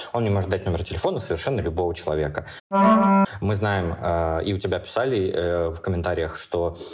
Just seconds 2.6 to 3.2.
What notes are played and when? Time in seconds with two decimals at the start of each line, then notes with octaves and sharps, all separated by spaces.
2.73 G3
2.83 A3
2.95 G3